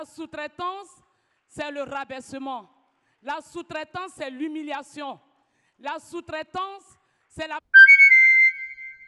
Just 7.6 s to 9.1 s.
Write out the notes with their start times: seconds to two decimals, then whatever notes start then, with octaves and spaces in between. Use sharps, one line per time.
7.74 G6
7.87 C#7
7.98 C#7
8.10 C7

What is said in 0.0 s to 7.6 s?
sous-traitance, c'est le rabaissement. La sous-traitance, c'est l'humiliation. La sous-traitance, c'est la